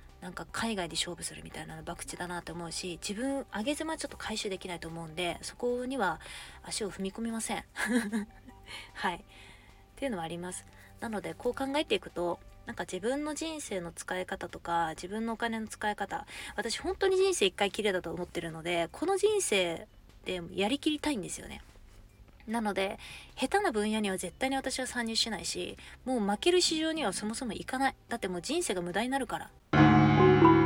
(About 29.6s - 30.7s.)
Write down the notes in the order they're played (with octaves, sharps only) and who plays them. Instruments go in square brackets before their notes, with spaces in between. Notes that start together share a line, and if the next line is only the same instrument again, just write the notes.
[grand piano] D2 G#2
[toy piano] D4 F#4
E4 B5